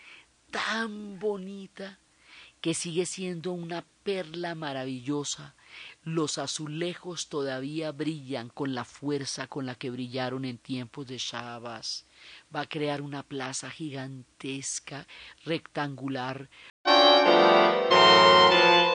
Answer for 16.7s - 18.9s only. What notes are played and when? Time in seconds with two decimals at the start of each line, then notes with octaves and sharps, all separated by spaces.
16.87 C#4 D4 F4 F#4 A4 G5
17.26 F3 G3 A3 B3 G4 A#4
17.91 F#2 A2 E3 F#3 A#4 C6
18.50 F3 B4 A5